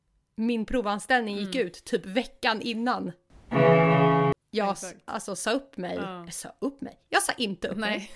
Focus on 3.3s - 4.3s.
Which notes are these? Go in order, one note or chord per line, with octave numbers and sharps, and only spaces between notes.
C#3 E3
C#3